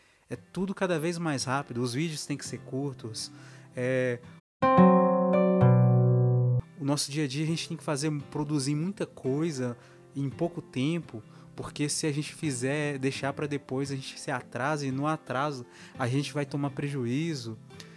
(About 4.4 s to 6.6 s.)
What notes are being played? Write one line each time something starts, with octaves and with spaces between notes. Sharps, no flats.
C4
F#3
D5
B2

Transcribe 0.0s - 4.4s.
é tudo cada vez mais rápido. Os vídeos têm que ser curtos. É,